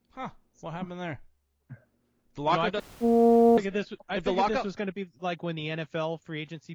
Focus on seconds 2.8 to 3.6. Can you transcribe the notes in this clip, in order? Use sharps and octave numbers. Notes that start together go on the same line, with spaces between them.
A#3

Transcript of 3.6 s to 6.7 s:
figured this. I if the figured this was going to be like when the NFL free agency